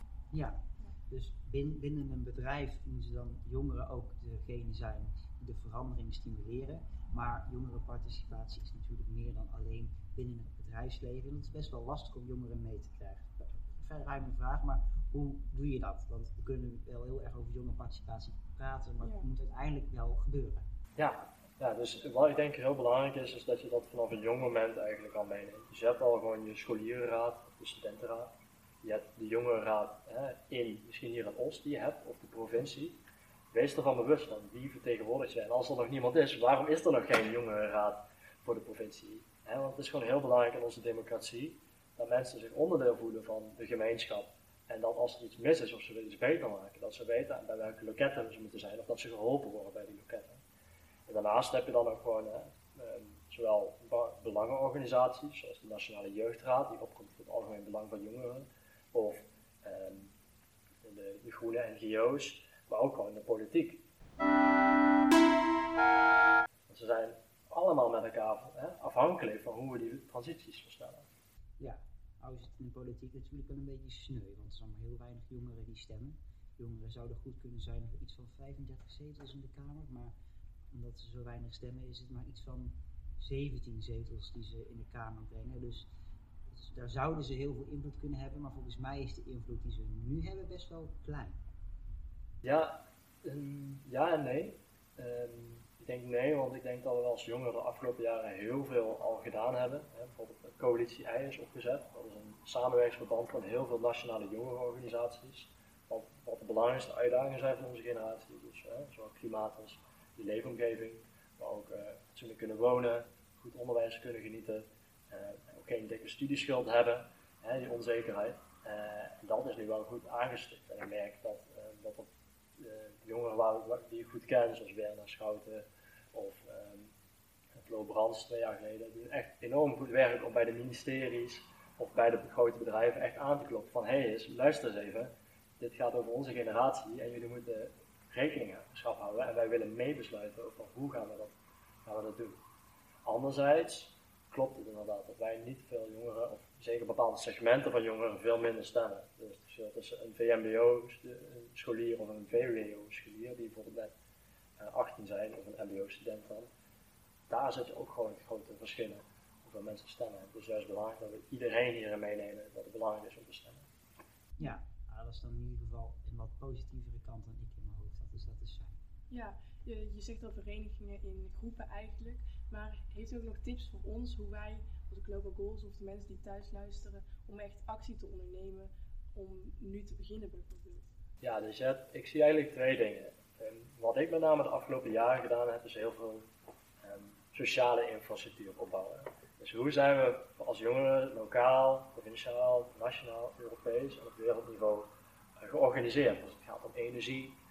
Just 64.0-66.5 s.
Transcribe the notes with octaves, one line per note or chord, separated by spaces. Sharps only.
G3 C4 D4 E5
E4 A#5 C6
A#4 F5 F#5 G#5